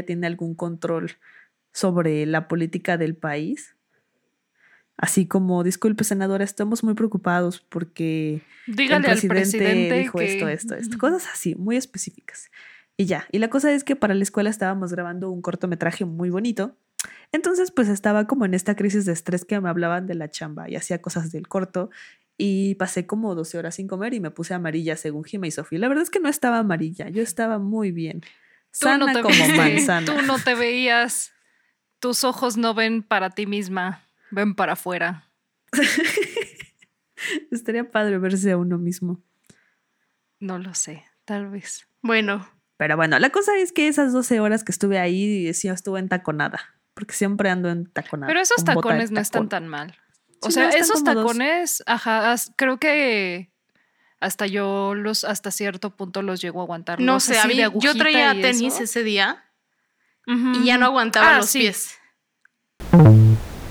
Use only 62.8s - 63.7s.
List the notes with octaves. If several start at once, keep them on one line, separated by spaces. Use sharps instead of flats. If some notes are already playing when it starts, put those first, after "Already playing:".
F3
D#3
A2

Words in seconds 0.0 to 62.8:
tiene algún control sobre la política del país. Así como, disculpe, senadora, estamos muy preocupados porque Dígale el al presidente, dijo que... esto, esto, esto. Cosas así, muy específicas. Y ya. Y la cosa es que para la escuela estábamos grabando un cortometraje muy bonito. Entonces, pues estaba como en esta crisis de estrés que me hablaban de la chamba y hacía cosas del corto. Y pasé como 12 horas sin comer y me puse amarilla según Jimmy y Sofía. La verdad es que no estaba amarilla, yo estaba muy bien. Tú Sana no te como manzana. Tú no te veías. Tus ojos no ven para ti misma, ven para afuera. Estaría padre verse a uno mismo. No lo sé, tal vez. Bueno, Pero bueno, la cosa es que esas 12 horas que estuve ahí, sí, estuve entaconada. porque siempre ando en taconada. Pero esos tacones no están tan mal. O Sí, sea, no, esos tacones, ajá, as- creo que hasta yo los, hasta cierto punto los llego a aguantar. No sé, a mí yo traía tenis eso. ese día y ya no aguantaba Ah, los sí. pies.